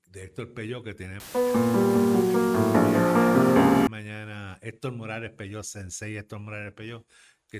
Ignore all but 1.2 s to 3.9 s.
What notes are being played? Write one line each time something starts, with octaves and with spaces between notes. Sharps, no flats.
B3
A#2
G3
A#2
F#3
A#3
A2
A#1
F3
A#3
C3
C#2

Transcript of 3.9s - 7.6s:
mañana, Héctor Morales Peyó, Sensei Héctor Morales Peyó, que